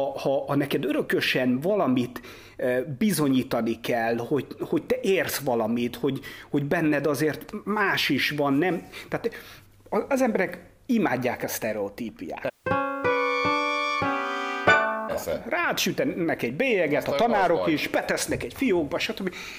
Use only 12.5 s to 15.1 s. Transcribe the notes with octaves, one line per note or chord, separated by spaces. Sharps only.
C#4 C5
B4 D5 C#6 D6
D4
B3 C#4 G4
A3 D5 F#5 D6